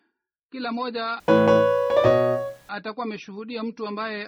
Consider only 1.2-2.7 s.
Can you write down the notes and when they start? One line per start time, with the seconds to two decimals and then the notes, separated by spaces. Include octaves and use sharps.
1.28 A2 E3 B4 C#5
1.48 B4 C#5
1.90 C#5
1.97 D5
2.04 B2 C#5 D#5